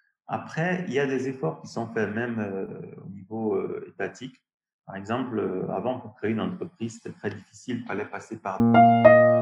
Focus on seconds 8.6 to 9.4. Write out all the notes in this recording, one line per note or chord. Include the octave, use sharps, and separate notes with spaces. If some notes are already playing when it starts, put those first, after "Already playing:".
Already playing: A#2 A#3
F5
D#5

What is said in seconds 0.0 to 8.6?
Après, il y a des efforts qui sont faits même euh, au niveau euh, étatique. Par exemple, euh, avant pour créer une entreprise, c'était très difficile, il fallait passer par